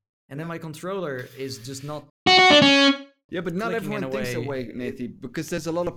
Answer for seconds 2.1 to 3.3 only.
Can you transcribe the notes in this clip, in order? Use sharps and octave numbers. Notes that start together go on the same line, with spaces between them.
F#4
F#4
D4
C#4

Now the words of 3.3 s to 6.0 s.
Yeah, but not everyone a thinks that way- way, Nathie, because there's a lot of